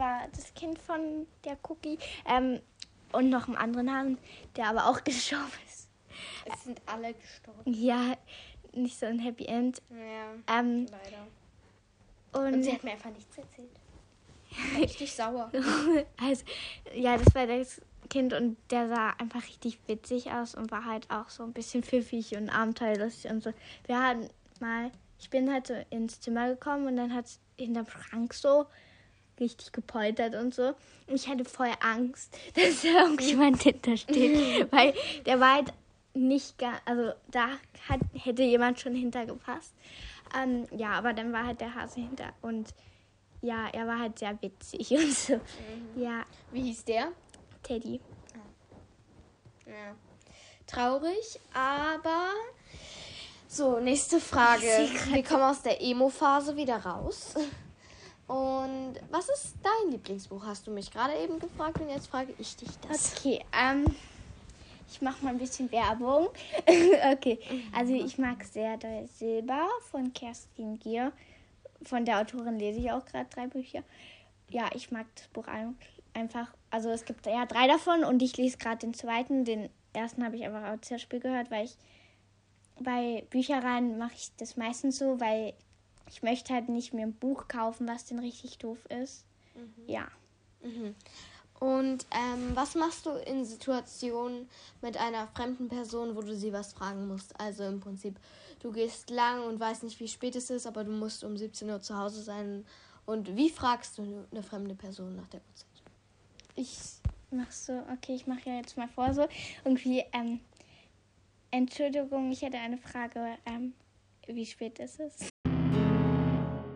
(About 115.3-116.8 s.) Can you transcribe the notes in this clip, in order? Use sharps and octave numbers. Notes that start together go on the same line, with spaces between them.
E2 C3
C#3 G#3 A4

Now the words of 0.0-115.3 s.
war das Kind von der Cookie. Ähm, und noch einen anderen Hasen, der aber auch gestorben ist. Es sind alle gestorben. Ja, nicht so ein Happy End. Ja, Ähm, leider. und Und sie hat mir einfach nichts erzählt. Richtig sauer. also, ja, das war das Kind und der sah einfach richtig witzig aus und war halt auch so ein bisschen pfiffig und abenteuerlustig und so. Wir hatten mal, ich bin halt so ins Zimmer gekommen und dann hat es hinterm Schrank so richtig gepoltert und so. Und ich hatte voll Angst, dass da irgendjemand hintersteht, weil der war halt nicht gar, also da hat, hätte jemand schon hintergepasst. Ähm, ja, aber dann war halt der Hase hinter und ja, er war halt sehr witzig und so. Ja, Wie hieß der? Teddy. Ja. Traurig, aber So, nächste Frage. Wir kommen aus der Emo-Phase wieder raus. Und was ist dein Lieblingsbuch? Hast du mich gerade eben gefragt und jetzt frage ich dich das. Okay, ähm, ich mache mal ein bisschen Werbung. okay, also ich mag sehr das Silber von Kerstin Gier. Von der Autorin lese ich auch gerade drei Bücher. Ja, ich mag das Buch einfach. Also es gibt ja drei davon und ich lese gerade den zweiten. Den ersten habe ich einfach als Hörspiel gehört, weil ich bei Büchereien mache ich das meistens so, weil ich möchte halt nicht mir ein Buch kaufen, was denn richtig doof ist. Mhm. Ja. Mhm. Und ähm, was machst du in Situationen mit einer fremden Person, wo du sie was fragen musst? Also im Prinzip, du gehst lang und weißt nicht, wie spät es ist, aber du musst um 17 Uhr zu Hause sein. Und wie fragst du eine fremde Person nach der Uhrzeit? Ich mach so, okay, ich mache ja jetzt mal vor so. Irgendwie, ähm, Entschuldigung, ich hätte eine Frage. Ähm, wie spät ist es?